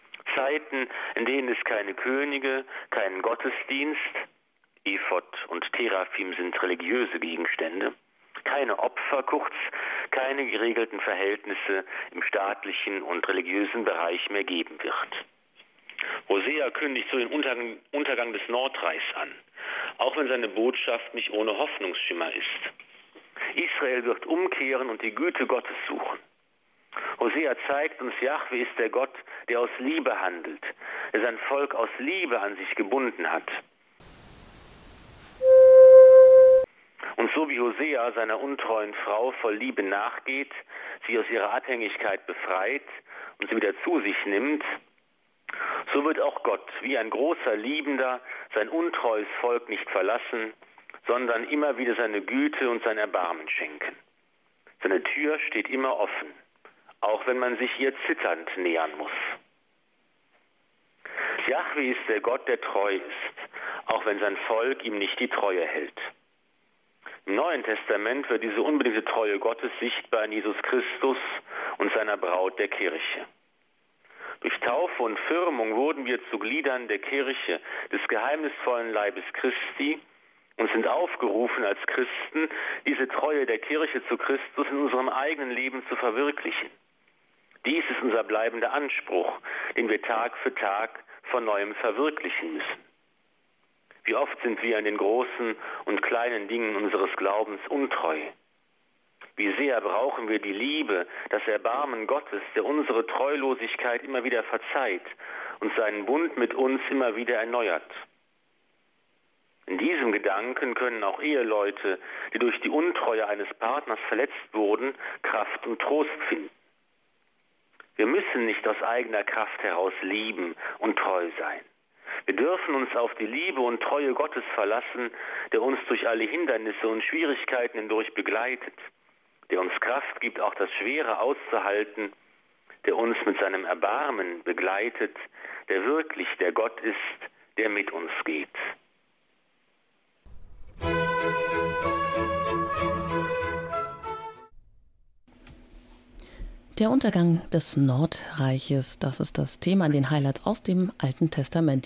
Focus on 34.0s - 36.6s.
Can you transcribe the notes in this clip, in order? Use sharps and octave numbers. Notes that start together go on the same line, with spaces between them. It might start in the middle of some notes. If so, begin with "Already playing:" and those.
C5